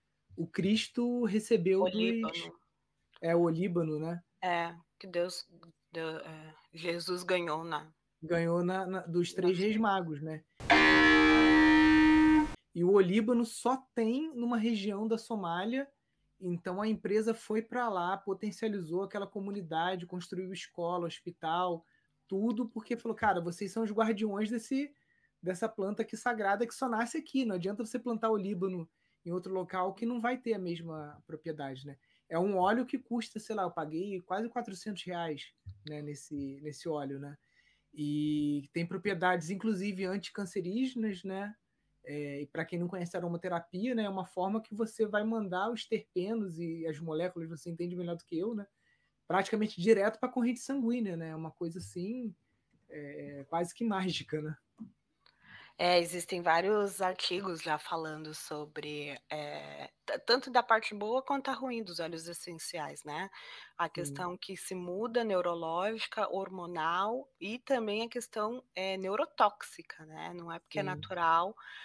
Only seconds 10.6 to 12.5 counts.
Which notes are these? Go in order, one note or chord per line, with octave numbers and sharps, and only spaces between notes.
D#4 F5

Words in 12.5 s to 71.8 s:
E o Olíbano só tem numa região da Somália então a empresa foi para lá, potencializou aquela comunidade, construiu escola, hospital, tudo, porque falou, cara, vocês são os guardiões desse, dessa planta aqui sagrada que só nasce aqui. Não adianta você plantar o Líbano em outro local que não vai ter a mesma propriedade, né? É um óleo que custa, sei lá, eu paguei quase 400 reais né, nesse, nesse óleo, né? E tem propriedades, inclusive, anticancerígenas, né? É, e para quem não conhece a aromaterapia, né, é uma forma que você vai mandar os terpenos e as moléculas, você entende melhor do que eu, né, praticamente direto para a corrente sanguínea, né? É uma coisa assim, é, quase que mágica, né? É, existem vários artigos já falando sobre é, tanto da parte boa quanto a ruim dos óleos essenciais, né? A questão que se muda neurológica, hormonal e também a questão é, neurotóxica, né? Não é porque é natural